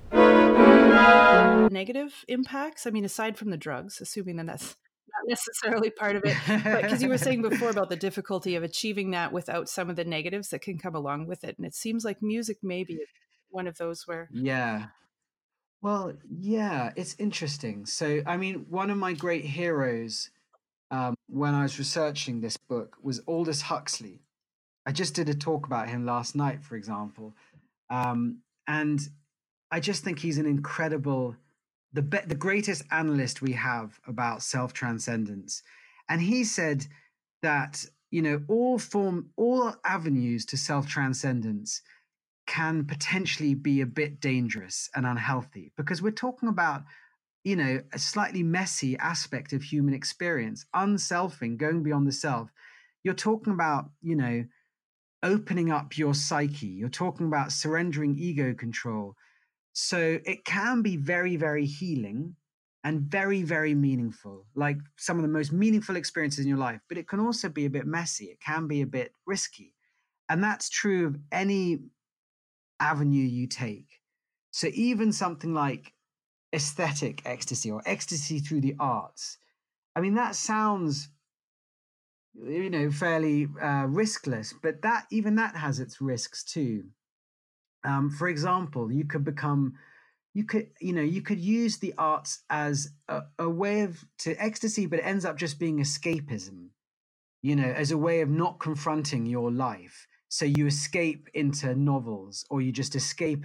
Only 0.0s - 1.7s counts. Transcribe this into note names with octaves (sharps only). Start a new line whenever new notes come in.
A3 D#4 F4 B4 C#5
A3 A#3 C#4 E4 G4 B4
B4 D#5 F5 G#5
F#3 A3